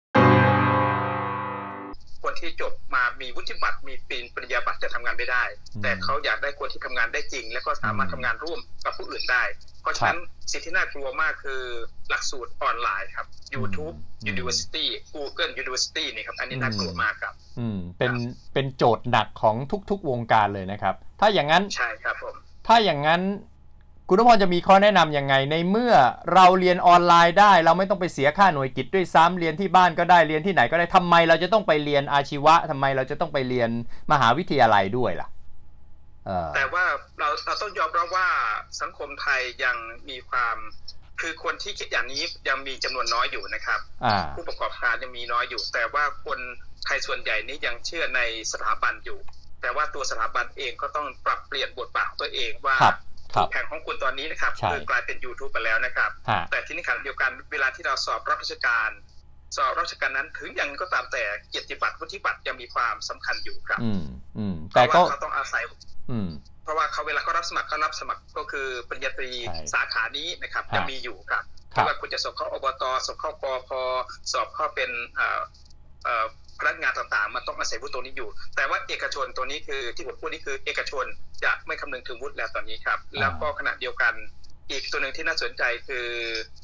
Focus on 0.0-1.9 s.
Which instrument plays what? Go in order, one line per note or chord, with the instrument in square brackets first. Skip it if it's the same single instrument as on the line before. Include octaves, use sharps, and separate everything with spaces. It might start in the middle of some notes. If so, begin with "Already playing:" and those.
[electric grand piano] G2 B2 C5 G#5 G6